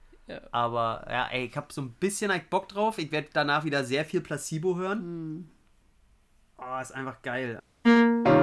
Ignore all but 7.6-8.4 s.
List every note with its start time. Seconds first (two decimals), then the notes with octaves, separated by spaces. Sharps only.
7.85 A#3
8.25 C3 D#3 G3 C#4 F4